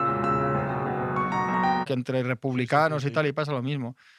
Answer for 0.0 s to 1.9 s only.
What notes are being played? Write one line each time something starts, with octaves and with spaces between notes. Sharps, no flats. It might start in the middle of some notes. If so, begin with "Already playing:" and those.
Already playing: A#2 C#3 E6
E1
C#3 E6
C#3
F#1
B2
B2
F#1
B1 C#6
B2 A#5
B1
A#5
G5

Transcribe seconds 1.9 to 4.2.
que entre republicanos Sí, sí, sí, y tal y pasa lo mismo.